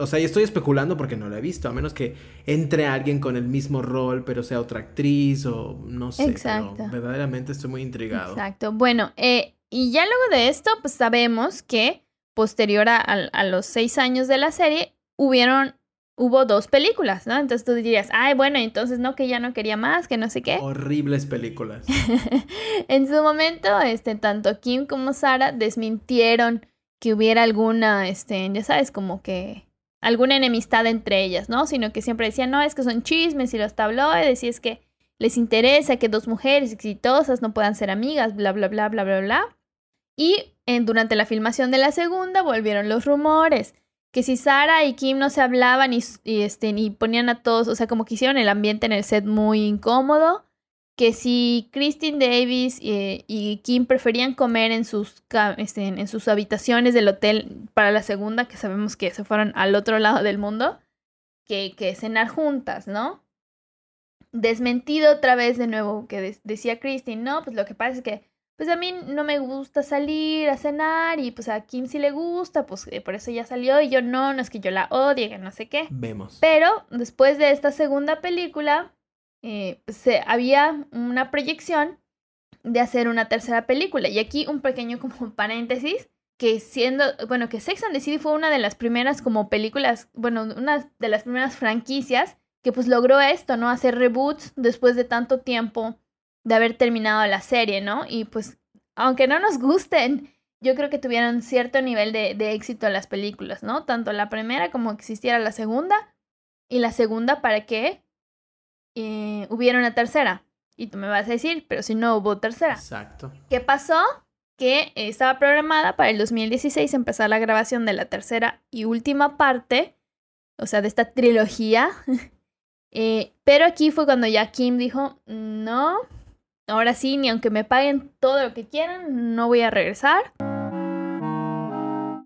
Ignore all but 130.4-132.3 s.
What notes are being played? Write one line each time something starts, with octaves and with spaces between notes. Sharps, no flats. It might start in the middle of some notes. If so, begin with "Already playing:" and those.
Already playing: A2 G#3 C#4
F#3 C#4 E4
D#3 A3 D#4
C#3 G#3 C4 D#4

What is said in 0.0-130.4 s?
O sea, y estoy especulando porque no lo he visto. A menos que entre alguien con el mismo rol, pero sea otra actriz o no sé. Exacto. verdaderamente estoy muy intrigado. Exacto. Bueno, eh, y ya luego de esto, pues sabemos que posterior a los seis años de la serie, hubieron hubo dos películas, ¿no? Entonces tú dirías, ay, bueno, entonces no, que ya no quería más, que no sé qué. Horribles películas. en su momento, este, tanto Kim como Sara desmintieron que hubiera alguna, este, ya sabes, como que alguna enemistad entre ellas, ¿no? Sino que siempre decían, no, es que son chismes y los tabloides y es que les interesa que dos mujeres exitosas no puedan ser amigas, bla, bla, bla, bla, bla, bla. Y en, durante la filmación de la segunda volvieron los rumores que si Sara y Kim no se hablaban y, este, ni ponían a todos, o sea, como que hicieron el ambiente en el set muy incómodo, que si Christine Davis y, Kim preferían comer en sus, este, en sus habitaciones del hotel para la segunda, que sabemos que se fueron al otro lado del mundo, que, que cenar juntas, ¿no? Desmentido otra vez de nuevo, que decía Christine, no, pues lo que pasa es que pues a mí no me gusta salir a cenar y pues a Kim sí le gusta, pues eh, por eso ya salió y yo no, no es que yo la odie, que no sé qué. Vemos. Pero después de esta segunda película, eh, pues había una proyección de hacer una tercera película. Y aquí un pequeño como paréntesis, que siendo, bueno, que Sex and the City fue una de las primeras como películas, bueno, una de las primeras franquicias que pues logró esto, ¿no? Hacer reboots después de tanto tiempo de haber terminado la serie, ¿no? Y pues, aunque no nos gusten, yo creo que tuvieron cierto nivel de, éxito las películas, ¿no? Tanto la primera como existiera la segunda, y la segunda para que eh, hubiera una tercera. Y tú me vas a decir, pero si no hubo tercera. Exacto. ¿Qué pasó? Que estaba programada para el 2016 empezar la grabación de la tercera y última parte, o sea, de esta trilogía. Eh, pero aquí fue cuando ya Kim dijo, no, ahora sí, ni aunque me paguen todo lo que quieran, no voy a regresar.